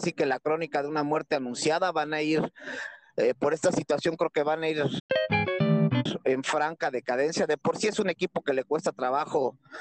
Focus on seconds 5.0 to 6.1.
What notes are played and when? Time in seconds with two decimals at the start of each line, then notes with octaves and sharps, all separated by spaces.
5.11 C5 D#5
5.30 E2 G#2 G#4 G5 G#5
5.47 F#4 C#5
5.60 D#3 E3 A3 G4 D5
5.91 B2 B3 C4 D4